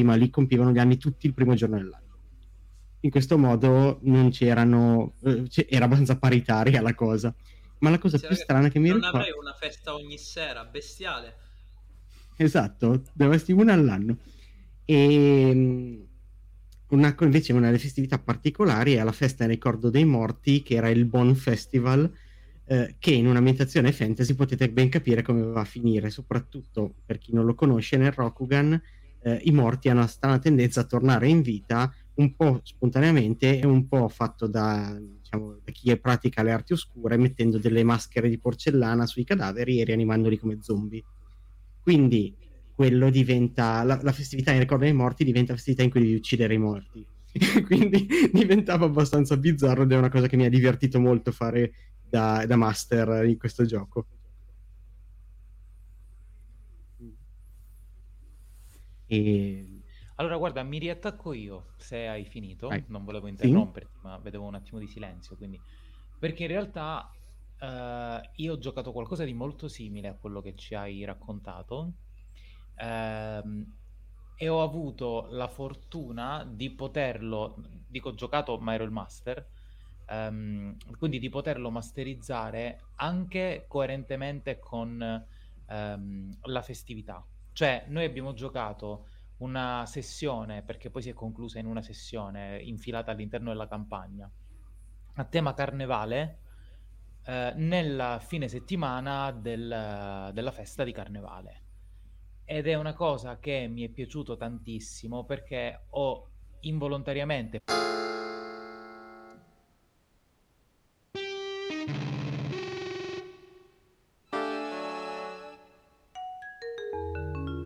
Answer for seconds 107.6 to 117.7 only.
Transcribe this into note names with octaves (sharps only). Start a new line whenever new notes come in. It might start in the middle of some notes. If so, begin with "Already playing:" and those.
A2 F4 G#4
G4
D#4
C2 D3
F#4 G4
A3 D4 G4 A4 D5 F5 G#5 E6
F#3
F#5
G#6
A#4
G#4
E2
D3
C#4
F4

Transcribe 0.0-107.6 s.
ma lì compivano gli anni tutti il primo giorno dell'anno. In questo modo non c'erano, eh, era abbastanza paritaria la cosa. Ma la cosa più strana che mi ricordo... Non avrei una festa ogni sera, bestiale. Esatto, dovresti una all'anno. E mm, una, invece una delle festività particolari è la festa in ricordo dei morti, che era il Bon Festival, eh, che in un'ambientazione fantasy potete ben capire come va a finire, soprattutto per chi non lo conosce, nel Rokugan eh, i morti hanno una strana tendenza a tornare in vita un po' spontaneamente e un po' fatto da diciamo, da chi pratica le arti oscure, mettendo delle maschere di porcellana sui cadaveri e rianimandoli come zombie. Quindi quello diventa la, la festività in ricordo dei morti diventa la festività in cui devi uccidere i morti. Quindi diventava abbastanza bizzarro ed è una cosa che mi ha divertito molto fare da, da master in questo gioco. E allora, guarda, mi riattacco io, se hai finito. Vai. Non volevo interromperti, sì? ma vedevo un attimo di silenzio, quindi... Perché in realtà uh, io ho giocato qualcosa di molto simile a quello che ci hai raccontato uh, e ho avuto la fortuna di poterlo... Dico giocato, ma ero il master. Um, quindi di poterlo masterizzare anche coerentemente con um, la festività. Cioè, noi abbiamo giocato una sessione, perché poi si è conclusa in una sessione infilata all'interno della campagna, a tema carnevale, eh, nella fine settimana del, della festa di carnevale. Ed è una cosa che mi è piaciuto tantissimo perché ho involontariamente